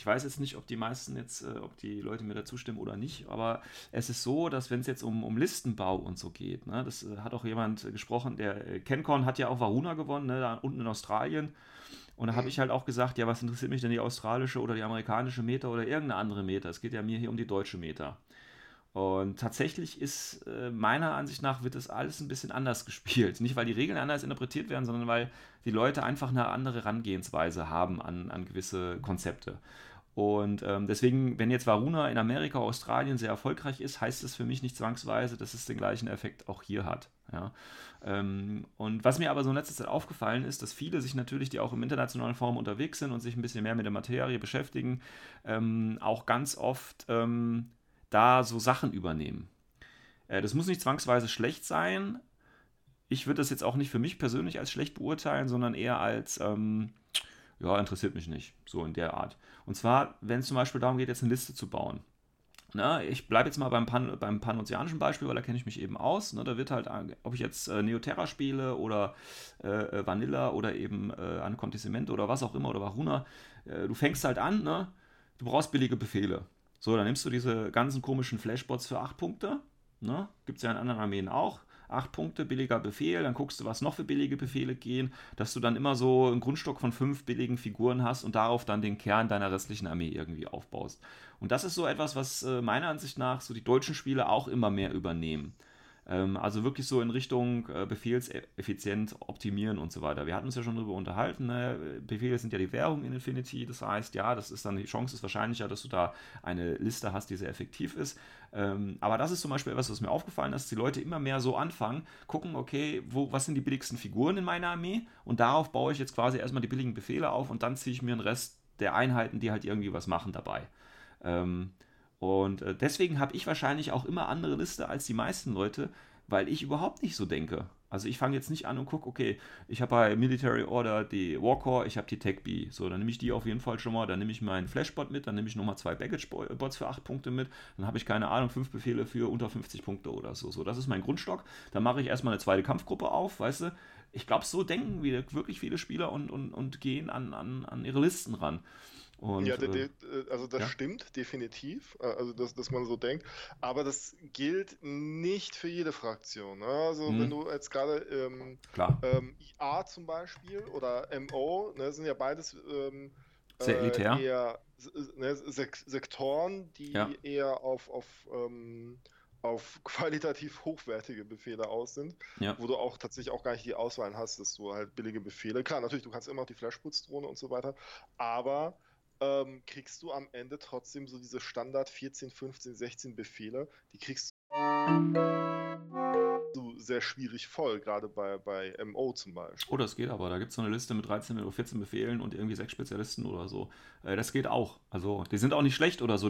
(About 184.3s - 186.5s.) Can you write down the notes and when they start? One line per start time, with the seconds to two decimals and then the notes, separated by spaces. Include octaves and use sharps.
184.53 D3 D5 A#5
184.87 E3 D4 E4
185.15 E4 B4 C#5 E5
185.92 C4 F#4
186.14 A#4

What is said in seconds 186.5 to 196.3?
du sehr schwierig voll, gerade bei, bei MO zum Beispiel. Oh, das geht aber. Da gibt es so eine Liste mit 13 oder 14 Befehlen und irgendwie sechs Spezialisten oder so. Äh, das geht auch. Also, die sind auch nicht schlecht oder so.